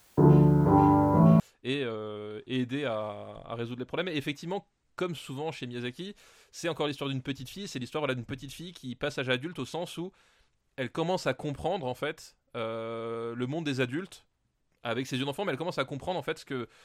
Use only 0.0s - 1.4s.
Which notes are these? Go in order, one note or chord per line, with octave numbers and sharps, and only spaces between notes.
D2 D3 F3 A3
G2 D3 G3
A1 A2 E3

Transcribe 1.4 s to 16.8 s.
et, euh, aider à, résoudre les problèmes. Et effectivement, comme souvent chez Miyazaki, c'est encore l'histoire d'une petite fille. C'est l'histoire voilà, d'une petite fille qui passe à l'âge adulte au sens où elle commence à comprendre en fait euh, le monde des adultes avec ses yeux d'enfant, mais elle commence à comprendre en fait ce que,